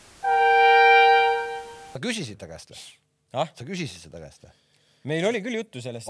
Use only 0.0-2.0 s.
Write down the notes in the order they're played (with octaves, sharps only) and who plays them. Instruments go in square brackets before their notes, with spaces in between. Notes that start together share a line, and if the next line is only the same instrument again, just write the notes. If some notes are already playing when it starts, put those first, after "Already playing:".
[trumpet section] A#4 G5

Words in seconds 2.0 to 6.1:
sa küsisid ta käest või? ah, sa küsisid seda käest või? meil oli küll juttu sellest.